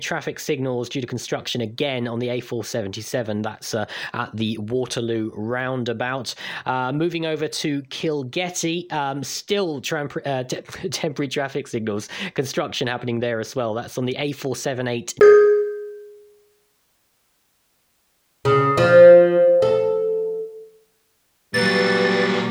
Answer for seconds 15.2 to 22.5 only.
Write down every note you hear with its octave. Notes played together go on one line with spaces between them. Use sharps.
G#4 G6
C#3
F3
A4
A#2 F#3 G3 B4 A6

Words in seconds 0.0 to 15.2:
traffic signals due to construction again on the A477. That's uh, at the Waterloo roundabout. Uh, moving over to Kilgetty, um, still uh, te- temporary traffic signals. Construction happening there as well. That's on the A478